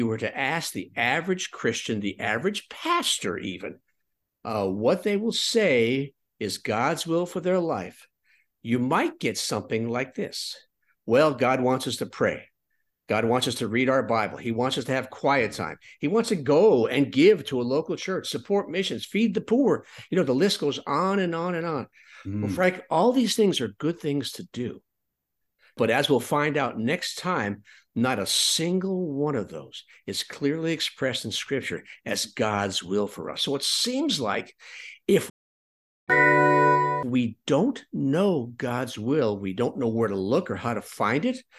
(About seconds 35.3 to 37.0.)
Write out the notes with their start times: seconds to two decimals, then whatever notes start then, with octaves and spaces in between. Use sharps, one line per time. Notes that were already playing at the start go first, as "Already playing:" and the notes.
36.10 D3 F#4 B4 F#6 A#6 B6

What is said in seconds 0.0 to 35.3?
you were to ask the average christian the average pastor even uh, what they will say is God's will for their life, you might get something like this. Well, God wants us to pray. God wants us to read our Bible. He wants us to have quiet time. He wants to go and give to a local church, support missions, feed the poor. You know, the list goes on and on and on. Mm. Well, Frank, all these things are good things to do. But as we'll find out next time, not a single one of those is clearly expressed in Scripture as God's will for us. So it seems like if